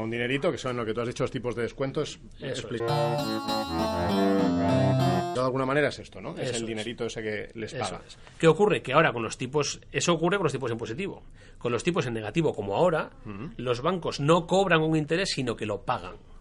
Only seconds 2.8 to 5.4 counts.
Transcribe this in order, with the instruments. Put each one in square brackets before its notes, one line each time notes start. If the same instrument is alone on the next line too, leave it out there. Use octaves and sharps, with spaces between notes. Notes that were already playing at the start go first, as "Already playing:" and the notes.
Already playing: [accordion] A#2
[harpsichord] D3
[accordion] A2 [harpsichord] C#4
[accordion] A2
[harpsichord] C#4
[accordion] E2
[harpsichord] A3
[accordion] F2
G#2
[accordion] G2 [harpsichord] G3
[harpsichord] F2
[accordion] G2
[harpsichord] C3
[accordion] G2
[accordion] F#2 [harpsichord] F3